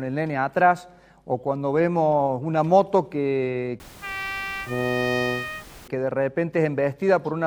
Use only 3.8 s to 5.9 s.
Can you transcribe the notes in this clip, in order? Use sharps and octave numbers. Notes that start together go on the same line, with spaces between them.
G4
B2 D#5